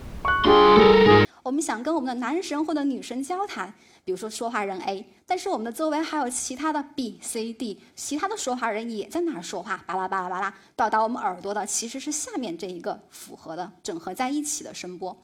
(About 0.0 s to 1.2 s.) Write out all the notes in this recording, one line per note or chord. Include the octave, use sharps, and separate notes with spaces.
C#6 F#6
G2 D4 F4 G4 G#4 C6
G3 A4 A#4
G#2 F4 G#4 A#4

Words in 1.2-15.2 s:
我们想跟我们的男神或者女神交谈，比如说说话人 A，但是我们的周围还有其他的 B、C、D，其他的说话人也在那儿说话，巴拉巴拉巴拉，到达我们耳朵的其实是下面这一个复合的、整合在一起的声波。